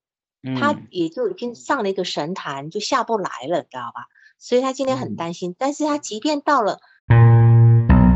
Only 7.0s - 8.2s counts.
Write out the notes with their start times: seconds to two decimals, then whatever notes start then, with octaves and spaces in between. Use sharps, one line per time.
7.10 A#2
7.89 B1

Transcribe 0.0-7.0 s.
他也就已经上了一个神坛，就下不来了，知道吧？所以他今天很担心。但是他即便到了